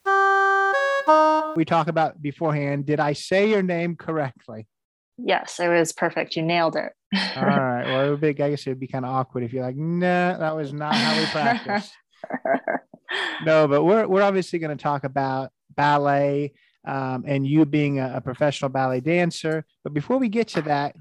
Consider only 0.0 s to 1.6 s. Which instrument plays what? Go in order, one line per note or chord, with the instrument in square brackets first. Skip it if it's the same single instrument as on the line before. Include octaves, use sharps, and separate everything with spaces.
[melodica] G4
C#5
D#4